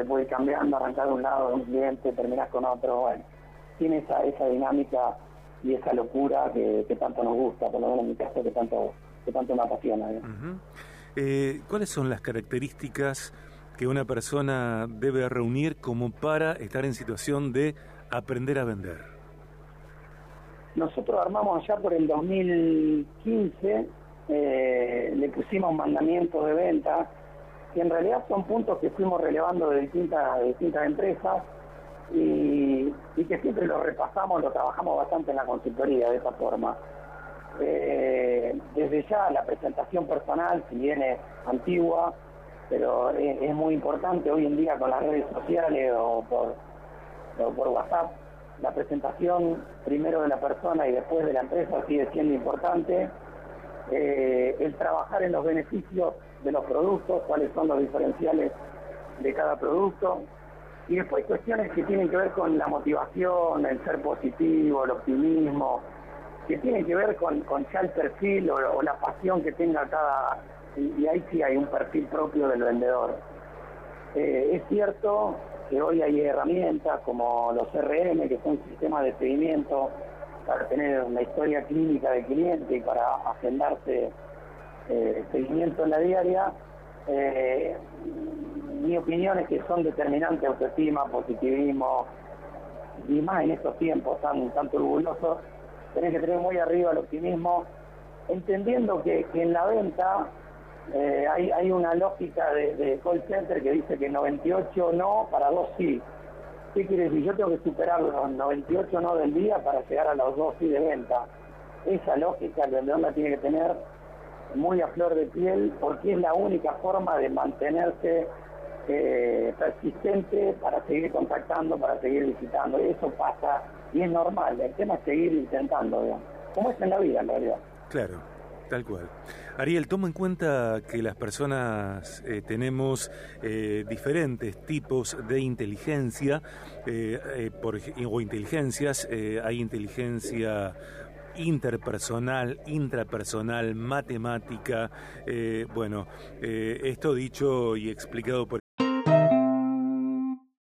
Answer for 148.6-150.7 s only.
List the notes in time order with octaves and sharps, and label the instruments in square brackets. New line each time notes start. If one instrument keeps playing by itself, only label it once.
[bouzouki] A#3 A#4 A#5 [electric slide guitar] C4
[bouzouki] C3 E5 [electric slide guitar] D#3 D#4 D#5
[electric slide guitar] C4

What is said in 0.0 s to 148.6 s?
puedes ir cambiando, arrancar de un lado de un cliente, terminar con otro, bueno, tiene esa, esa dinámica y esa locura que, tanto nos gusta, por lo menos en mi caso, que tanto, que tanto me apasiona. Eh, ¿Cuáles son las características que una persona debe reunir como para estar en situación de aprender a vender? Nosotros armamos ya por el 2015, eh, le pusimos mandamientos de venta, que en realidad son puntos que fuimos relevando de distintas, distintas empresas y, que siempre lo repasamos, lo trabajamos bastante en la consultoría de esa forma. Eh, desde ya la presentación personal, si viene antigua, pero es, muy importante hoy en día con las redes sociales o por por WhatsApp. La presentación primero de la persona y después de la empresa sigue siendo importante. Eh, el trabajar en los beneficios de los productos, cuáles son los diferenciales de cada producto. Y después cuestiones que tienen que ver con la motivación, el ser positivo, el optimismo, que tienen que ver con, con ya el perfil o, la pasión que tenga cada... Y, ahí sí hay un perfil propio del vendedor. Eh, es cierto que hoy hay herramientas como los CRM, que son sistemas de seguimiento para tener una historia clínica del cliente y para agendarse eh, seguimiento en la diaria. Eh, mi opinión es que son determinantes autoestima, positivismo, y más en estos tiempos tan, tan turbulosos, tenés que tener muy arriba el optimismo, entendiendo que en la venta eh, hay, hay una lógica de, call center que dice que 98 no, para dos sí. ¿Qué quiere decir? Yo tengo que superar los 98 no del día para llegar a los dos sí de venta. Esa lógica el vendedor la tiene que tener muy a flor de piel porque es la única forma de mantenerse eh, persistente para seguir contactando, para seguir visitando. Y eso pasa y es normal. El tema es seguir intentando. Como es en la vida en realidad. Claro. Tal cual. Ariel, toma en cuenta que las personas eh, tenemos eh, diferentes tipos de inteligencia eh, por, o inteligencias. hay inteligencia interpersonal, intrapersonal, matemática. Bueno, esto dicho y explicado por